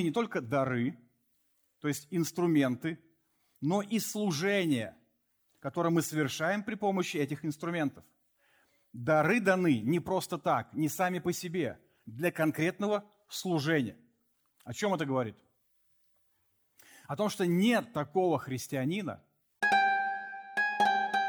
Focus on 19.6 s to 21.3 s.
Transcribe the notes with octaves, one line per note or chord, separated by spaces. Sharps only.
G#5
G5
G#5
G#5
G5
G5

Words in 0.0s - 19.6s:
не только дары, то есть инструменты, но и служение, которое мы совершаем при помощи этих инструментов. Дары даны не просто так, не сами по себе, для конкретного служения. О чем это говорит? О том, что нет такого христианина,